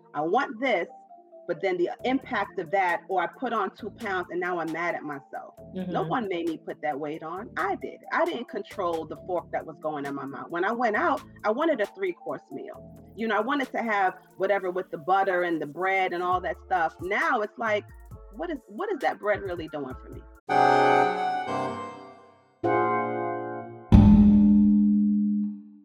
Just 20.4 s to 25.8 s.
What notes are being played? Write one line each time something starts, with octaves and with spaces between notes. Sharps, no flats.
C3 F#3 D4 G#4 F#5 G5
F#5
G2 C3 A#3 C5 G6
A#2 D4 F4 G#4 C5 F#5
G#3 D4